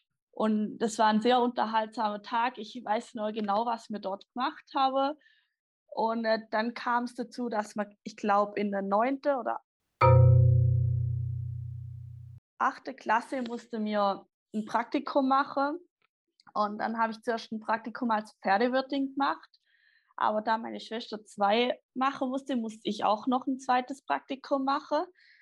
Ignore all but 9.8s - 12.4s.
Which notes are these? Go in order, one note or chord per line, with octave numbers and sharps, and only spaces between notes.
F#2 B2 C5 E6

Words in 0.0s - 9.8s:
Und das war ein sehr unterhaltsamer Tag. Ich weiß nur genau, was wir dort gemacht habe. Und äh, dann kam es dazu, dass man, ich glaube, in der neunte oder